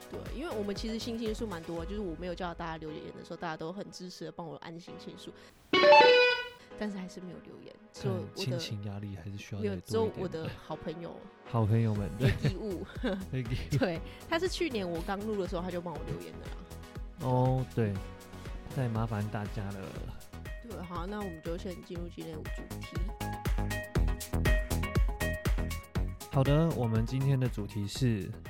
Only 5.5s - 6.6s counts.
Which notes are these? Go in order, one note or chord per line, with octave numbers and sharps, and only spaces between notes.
F#4
D5
A5
B4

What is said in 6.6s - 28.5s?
但是还是没有留言，所以我的亲情压力还是需要有。只有我的好朋友，好朋友们的义务，对，他是去年我刚录的时候他就帮我留言的啦。哦，对。太麻烦大家了。对，好，那我们就先进入今天的主题。好的，我们今天的主题是